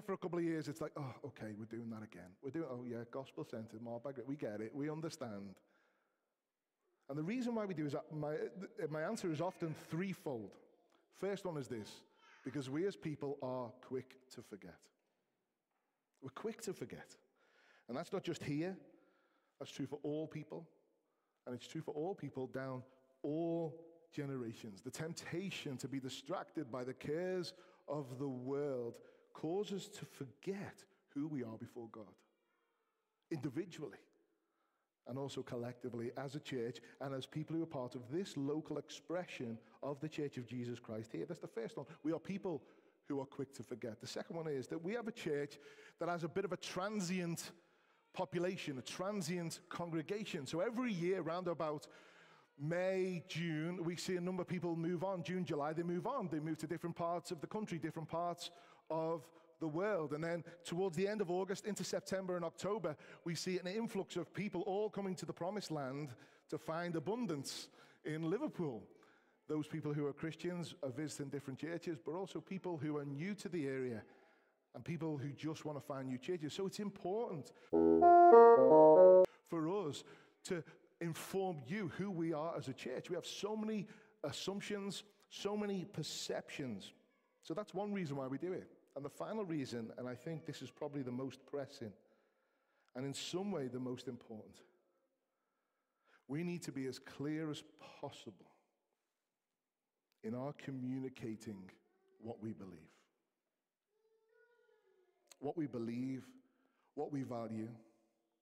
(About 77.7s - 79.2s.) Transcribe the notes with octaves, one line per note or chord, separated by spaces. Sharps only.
E2
F4
A#3
C3
D#3
F#3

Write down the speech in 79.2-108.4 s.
for us to inform you who we are as a church. We have so many assumptions, so many perceptions. So that's one reason why we do it. And the final reason, and I think this is probably the most pressing, and in some way the most important, we need to be as clear as possible in our communicating what we believe. What we believe, what we value,